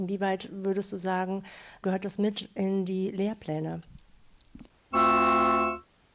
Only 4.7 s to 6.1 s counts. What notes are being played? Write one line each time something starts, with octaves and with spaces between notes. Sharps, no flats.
D2 C4 F4 C#6 E6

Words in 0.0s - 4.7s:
Inwieweit würdest du sagen, gehört das mit in die Lehrpläne?